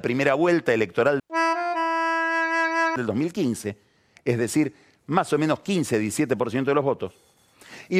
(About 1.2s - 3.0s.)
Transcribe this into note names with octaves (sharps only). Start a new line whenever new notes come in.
E4
F4
E4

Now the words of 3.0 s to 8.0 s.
del 2015, es decir, más o menos 15, 17% de los votos. Y